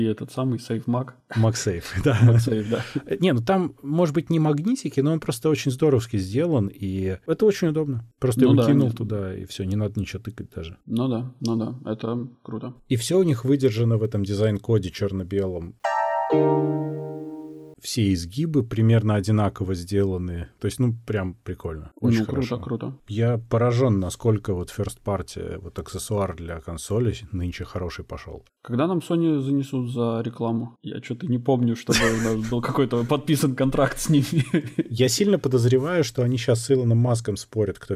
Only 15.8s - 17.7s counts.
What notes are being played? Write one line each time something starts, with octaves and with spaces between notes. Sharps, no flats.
D5 E5 G5 A5 A#5
D3 D#4 G4 A#4